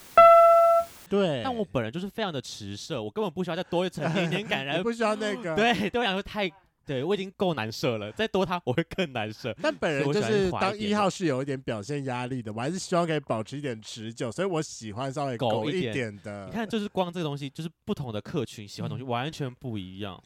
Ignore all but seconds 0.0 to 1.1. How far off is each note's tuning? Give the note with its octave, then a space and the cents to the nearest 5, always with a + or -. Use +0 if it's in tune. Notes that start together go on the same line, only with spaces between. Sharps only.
E5 +40 E6 +20